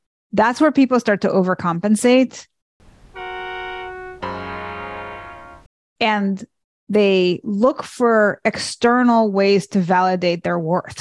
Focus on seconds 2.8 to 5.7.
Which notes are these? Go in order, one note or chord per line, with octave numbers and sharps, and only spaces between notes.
C4 F#4 A#4 F#5
F#2 G#3 C#4 D#4 F4 C5 B5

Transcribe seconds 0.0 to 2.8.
that's where people start to overcompensate